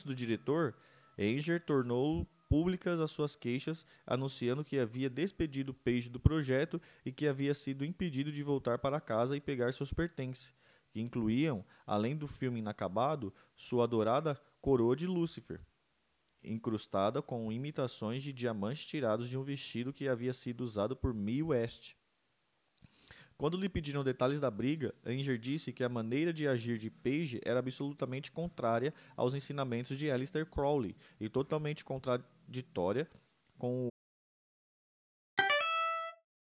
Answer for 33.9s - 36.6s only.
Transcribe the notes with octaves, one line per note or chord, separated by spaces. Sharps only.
G4
D5
E5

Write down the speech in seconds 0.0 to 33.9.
do diretor, Anger tornou públicas as suas queixas, anunciando que havia despedido Page do projeto e que havia sido impedido de voltar para casa e pegar seus pertences que incluíam, além do filme inacabado, sua adorada coroa de Lúcifer, incrustada com imitações de diamantes tirados de um vestido que havia sido usado por Mae West. Quando lhe pediram detalhes da briga, Anger disse que a maneira de agir de Page era absolutamente contrária aos ensinamentos de Aleister Crowley e totalmente contraditória com